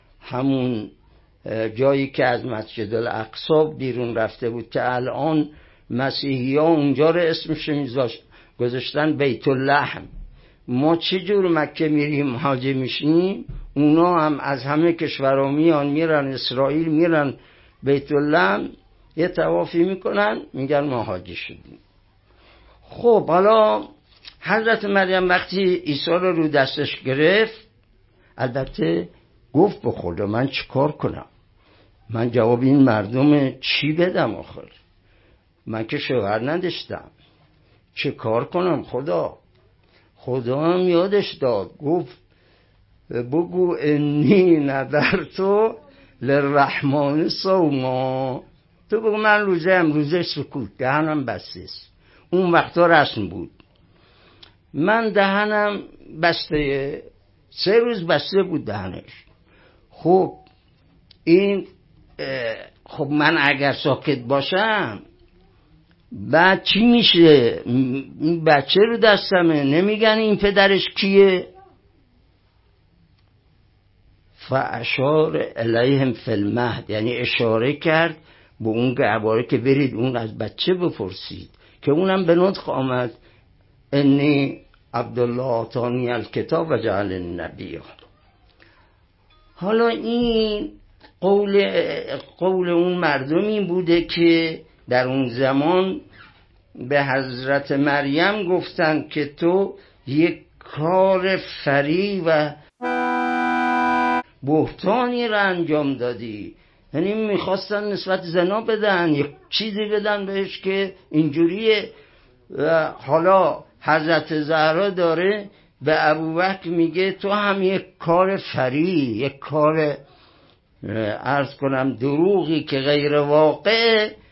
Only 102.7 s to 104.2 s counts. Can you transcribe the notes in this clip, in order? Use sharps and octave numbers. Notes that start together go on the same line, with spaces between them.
B3 E4 B4 G5